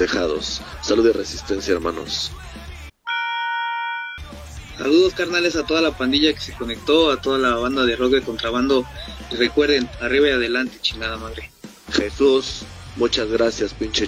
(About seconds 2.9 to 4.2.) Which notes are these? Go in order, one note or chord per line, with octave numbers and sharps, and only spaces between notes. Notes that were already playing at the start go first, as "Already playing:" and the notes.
A#5 F6 F#6 D7